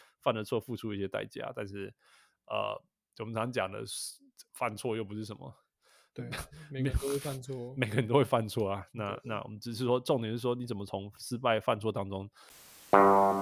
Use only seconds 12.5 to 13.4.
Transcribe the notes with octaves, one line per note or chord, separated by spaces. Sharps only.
G2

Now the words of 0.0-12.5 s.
犯了错付出一些代价，但是呃，我们常讲的犯错又不是什么，对，每个人都会犯错，每个人都会犯错啊。那那我们只是说，重点是说你怎么从失败犯错当中